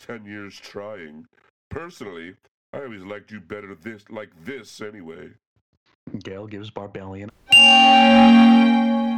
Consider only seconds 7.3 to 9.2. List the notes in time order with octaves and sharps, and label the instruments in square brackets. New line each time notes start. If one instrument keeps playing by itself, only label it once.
[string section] A#3 C#4 G5 [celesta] F7